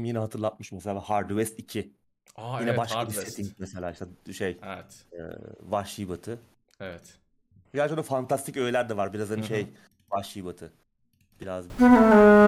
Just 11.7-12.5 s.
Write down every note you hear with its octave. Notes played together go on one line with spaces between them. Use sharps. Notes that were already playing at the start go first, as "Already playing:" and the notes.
B3
B3
A3
G#3